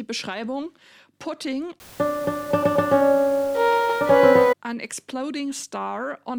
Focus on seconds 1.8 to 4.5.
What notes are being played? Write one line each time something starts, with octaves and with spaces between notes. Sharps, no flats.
D4
D4
D4
D4
D4
C#4
A#4
D4
C#4 B4
C4
B3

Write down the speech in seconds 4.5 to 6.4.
an exploding star on